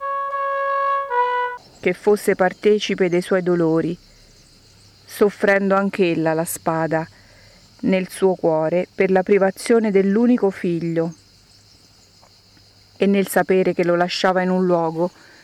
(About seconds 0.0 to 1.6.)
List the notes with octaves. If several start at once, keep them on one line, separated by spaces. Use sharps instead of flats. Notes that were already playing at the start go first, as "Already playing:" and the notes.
Already playing: C#5
C#5
B4